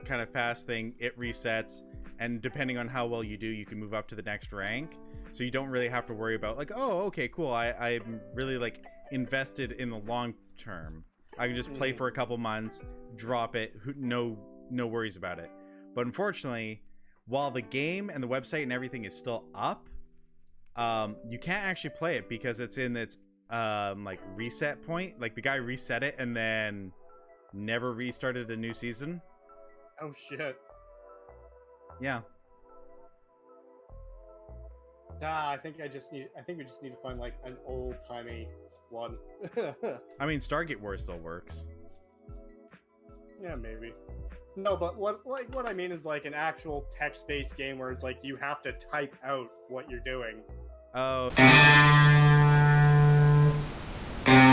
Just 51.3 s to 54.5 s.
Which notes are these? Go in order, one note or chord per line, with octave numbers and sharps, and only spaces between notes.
C3
D3
C3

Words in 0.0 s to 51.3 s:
kind of fast thing. It resets, and depending on how well you do, you can move up to the next rank. So you don't really have to worry about like, oh, okay, cool. I I'm really like invested in the long term. I can just play Mhm. for a couple months, drop it, who- no no worries about it. But unfortunately, while the game and the website and everything is still up, um, you can't actually play it because it's in its um like reset point. Like the guy reset it and then never restarted a new season. Oh shit. Yeah. Ah, I think I just need. I think we just need to find like an old timey one. I mean Stargate War still works. yeah, maybe. No, but what like what I mean is like an actual text-based game where it's like you have to type out what you're doing. Oh